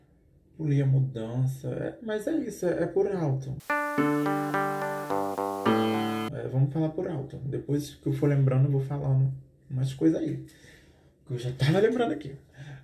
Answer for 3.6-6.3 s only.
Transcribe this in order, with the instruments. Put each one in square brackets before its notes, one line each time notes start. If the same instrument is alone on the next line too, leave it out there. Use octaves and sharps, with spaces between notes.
[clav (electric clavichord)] D4
[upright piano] D3 [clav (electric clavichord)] A4
[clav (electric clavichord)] G3
G3
D4
G2
G2
[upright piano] A2 [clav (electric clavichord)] G3
[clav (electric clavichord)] D3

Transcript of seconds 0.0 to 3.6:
Pulei a mudança. É, mas é isso, é, é por alto.